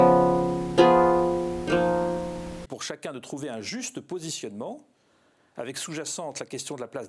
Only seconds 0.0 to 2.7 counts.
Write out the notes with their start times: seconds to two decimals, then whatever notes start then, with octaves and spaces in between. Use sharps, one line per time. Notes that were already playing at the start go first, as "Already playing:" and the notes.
Already playing: C#3 F3 B3
0.78 F3 B3 F4 G#4
1.67 F3 A#3 D#4